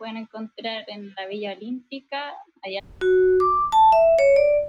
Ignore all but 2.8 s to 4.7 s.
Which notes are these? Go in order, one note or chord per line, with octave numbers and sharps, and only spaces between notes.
F#4
D6
A5
E5
C#5
D5